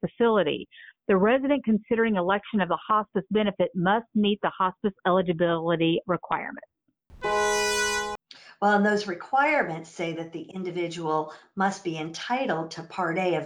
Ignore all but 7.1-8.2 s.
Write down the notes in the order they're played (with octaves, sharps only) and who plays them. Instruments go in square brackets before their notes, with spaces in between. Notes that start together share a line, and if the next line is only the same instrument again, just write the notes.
[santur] G#3 [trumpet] B4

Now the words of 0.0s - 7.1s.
facility. The resident considering election of the hospice benefit must meet the hospice eligibility requirements.